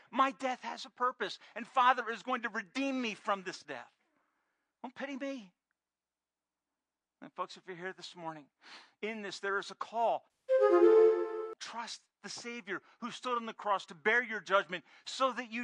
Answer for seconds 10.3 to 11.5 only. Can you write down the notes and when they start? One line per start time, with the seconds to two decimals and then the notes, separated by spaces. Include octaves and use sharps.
10.49 C5
10.60 G#4
10.70 F4
10.81 A4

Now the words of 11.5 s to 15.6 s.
Trust the Savior who stood on the cross to bear your judgment so that you